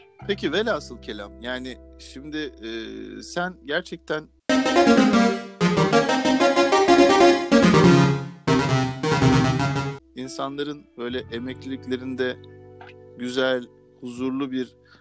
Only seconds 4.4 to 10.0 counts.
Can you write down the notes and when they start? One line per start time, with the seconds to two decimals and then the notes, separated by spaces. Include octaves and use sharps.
4.49 C4 D#4
4.65 C4 D#4
4.76 C#4 F4
4.87 A#3 C#4
4.97 G#3 C4
5.13 G3 A#3
5.61 F3 G#3
5.77 D#3 G3
5.93 A#3 C#4
6.09 C4 D#4
6.24 C4 D#4
6.40 C#4 F4
6.56 C#4 F4
6.72 D#4 G4
6.88 C#4 F4
6.99 C#4 F4
7.09 D#4 G4
7.20 C#4 F4
7.52 A#3 C#4
7.63 F3 G#3
7.74 D#3 G3
7.84 C#3 F3
8.47 C3 D#3
8.59 C#3
8.69 C3
9.03 D#3
9.11 C#3
9.22 C3 D#3
9.33 C3 D#3
9.44 C3
9.59 C#3
9.75 C#3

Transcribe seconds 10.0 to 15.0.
insanların böyle emekliliklerinde güzel, huzurlu bir